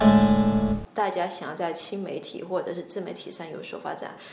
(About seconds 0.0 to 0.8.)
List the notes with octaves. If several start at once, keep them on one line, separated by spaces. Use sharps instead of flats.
A2 D3 G#3 A3